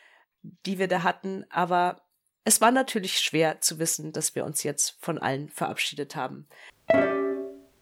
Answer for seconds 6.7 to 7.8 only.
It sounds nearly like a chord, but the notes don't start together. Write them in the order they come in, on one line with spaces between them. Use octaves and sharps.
E5 C#4 G4 D5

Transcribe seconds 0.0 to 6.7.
die wir da hatten. Aber es war natürlich schwer zu wissen, dass wir uns jetzt von allen verabschiedet haben.